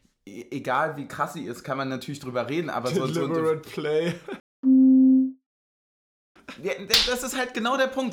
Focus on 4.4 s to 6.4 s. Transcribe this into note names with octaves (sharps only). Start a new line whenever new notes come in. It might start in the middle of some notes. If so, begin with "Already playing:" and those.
C4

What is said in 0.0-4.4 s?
egal wie krass sie ist, kann man natürlich drüber reden, aber so, so, Deliberate Play.